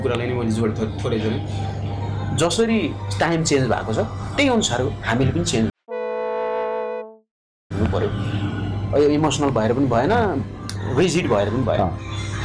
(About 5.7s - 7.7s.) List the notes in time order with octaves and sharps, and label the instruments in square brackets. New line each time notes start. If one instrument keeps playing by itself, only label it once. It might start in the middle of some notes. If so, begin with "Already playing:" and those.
[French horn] A3 [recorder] B4